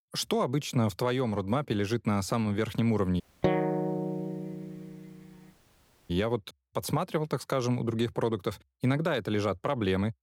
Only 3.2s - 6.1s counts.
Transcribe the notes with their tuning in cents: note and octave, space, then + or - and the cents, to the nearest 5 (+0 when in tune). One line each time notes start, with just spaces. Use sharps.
D#3 +0 F#3 +0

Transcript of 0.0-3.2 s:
Что обычно в твоем родмапе лежит на самом верхнем уровне?